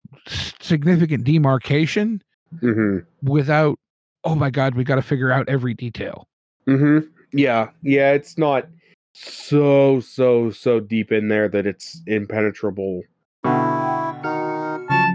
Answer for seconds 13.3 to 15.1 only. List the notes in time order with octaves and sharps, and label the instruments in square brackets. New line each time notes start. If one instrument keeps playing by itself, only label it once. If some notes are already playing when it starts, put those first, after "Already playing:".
[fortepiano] B2 D3 [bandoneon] E4 [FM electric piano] F#5 G5 C#6
[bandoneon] D#3 D#4 [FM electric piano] F#4 F6 C#7
[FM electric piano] C#3 F3 F#3 [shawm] A5 [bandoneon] C#6 F6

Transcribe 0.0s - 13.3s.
significant demarcation hmm without oh my god we got to figure out every detail hmm Yeah, yeah. It's not so so so deep in there that it's impenetrable.